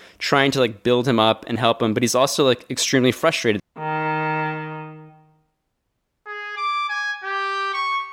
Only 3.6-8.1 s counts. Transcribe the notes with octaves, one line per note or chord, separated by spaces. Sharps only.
D#3
G#4
D6
G#5
G4
C#6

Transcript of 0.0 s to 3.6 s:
trying to like build him up and help him but he's also like extremely frustrated